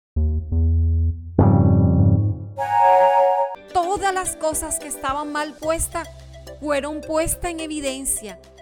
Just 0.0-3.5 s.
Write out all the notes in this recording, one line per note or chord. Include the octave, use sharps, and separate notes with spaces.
D#2
E2
F2 G#2 C#3 G3
G#2
C#5 F#5 G#5 A#5